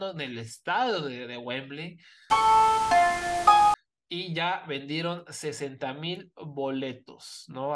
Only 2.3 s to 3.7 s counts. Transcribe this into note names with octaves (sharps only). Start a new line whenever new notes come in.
A4 C#6
F4
G#5 D#6